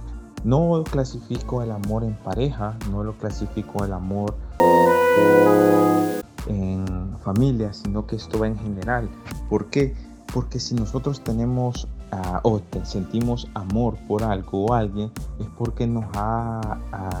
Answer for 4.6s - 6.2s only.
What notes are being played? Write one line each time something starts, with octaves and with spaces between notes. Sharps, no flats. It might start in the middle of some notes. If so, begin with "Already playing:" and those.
Already playing: F2 F3 B3 A#5
B4
G#2 F3 B3
G#4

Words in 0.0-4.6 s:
No clasifico el amor en pareja, no lo clasifico el amor